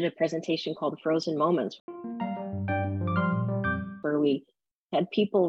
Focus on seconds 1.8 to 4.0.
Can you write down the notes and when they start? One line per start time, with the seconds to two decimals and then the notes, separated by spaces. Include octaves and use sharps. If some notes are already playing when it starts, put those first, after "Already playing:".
1.88 F4
2.04 A#3
2.20 G3 F5 A#5
2.36 G3
2.53 G2
2.68 G2 D5 G5
2.84 G2
3.01 F3
3.07 D6
3.16 G3 C6 F6
3.32 A#2
3.48 G3
3.64 F2 D6 G6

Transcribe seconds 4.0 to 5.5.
where we had people